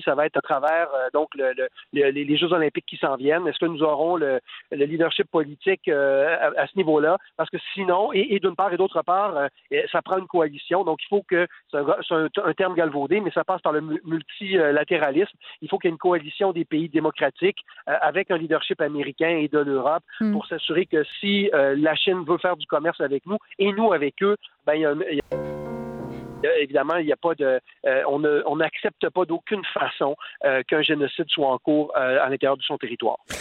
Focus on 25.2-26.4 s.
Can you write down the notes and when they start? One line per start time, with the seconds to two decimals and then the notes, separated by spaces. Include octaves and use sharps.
25.32 D2 C5
25.65 A#3
25.99 C2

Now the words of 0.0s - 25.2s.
Ça va être à travers donc le, le, les, Jeux olympiques qui s'en viennent. Est-ce que nous aurons le, le leadership politique à, ce niveau-là? Parce que sinon, et, et d'une part et d'autre part, ça prend une coalition. Donc, il faut que, c'est un, un, terme galvaudé, mais ça passe par le multilatéralisme. Il faut qu'il y ait une coalition des pays démocratiques avec un leadership américain et de l'Europe hmm. pour s'assurer que si euh, la Chine veut faire du commerce avec nous et nous avec eux, ben,